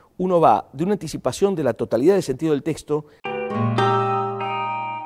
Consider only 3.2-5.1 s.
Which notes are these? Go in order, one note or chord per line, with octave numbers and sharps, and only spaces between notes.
D2 G4 B4
A#2 G#3 C#6
D#4 G4 D#5 A#5 E6
D#4 G5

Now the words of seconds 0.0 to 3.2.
uno va de una anticipación de la totalidad del sentido del texto